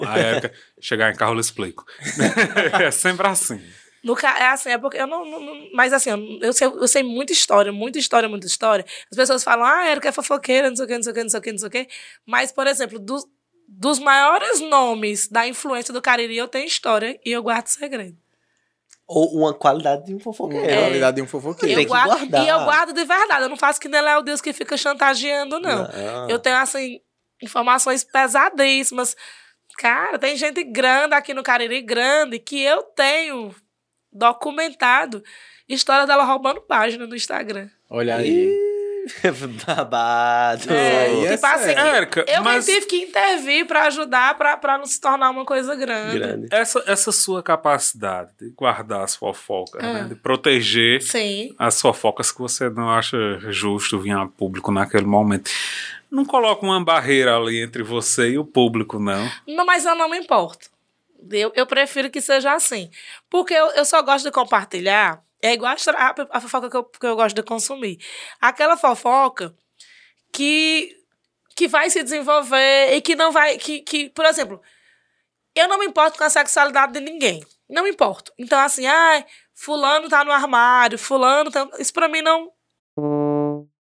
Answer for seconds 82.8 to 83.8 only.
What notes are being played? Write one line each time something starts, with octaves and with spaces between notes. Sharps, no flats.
D3